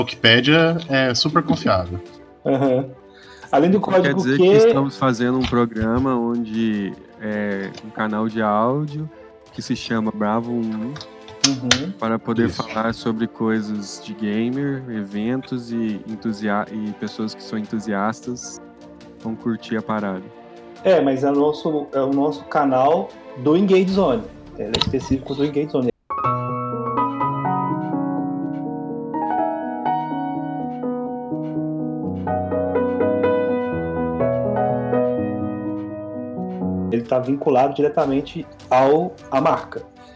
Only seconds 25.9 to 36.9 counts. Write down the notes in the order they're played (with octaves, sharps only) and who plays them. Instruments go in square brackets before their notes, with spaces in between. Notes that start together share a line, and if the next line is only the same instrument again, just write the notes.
[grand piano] C#6
D#6
B2 C#6 E6
B2
A#3
C#6
C#4 B5 D#6
C#3 B5 D#6
F#3 F#5 A#5
D#3
C#4
C#4
D#3
A#3
A#3
D#4 A#5
G#5
F#5
D#4 E5 G#5
B3
D#3 F#5 A#5
C#4
D#3
B3
B3
B3
D#3
D#3
B3
F#2
F#2 D#5 F#5
C#4 B4 D#5
B3 B4
G#2 B4 D#5
G#2 B4 D#5
B3
E2
B3
B2 C#5 E5
G#3
D#5 F#5
B2
B3 B4 D#5
G#2
G#2
D#4
D#4
B3
F#3
F#2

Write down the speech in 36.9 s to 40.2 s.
Ele está vinculado diretamente ao à marca.